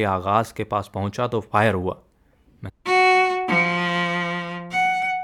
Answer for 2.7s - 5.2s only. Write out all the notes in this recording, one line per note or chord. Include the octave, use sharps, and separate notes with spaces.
F#4
F3
F#5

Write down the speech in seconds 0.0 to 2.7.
आगाज़ के पास पहुँचा तो फायर हुआ। मैं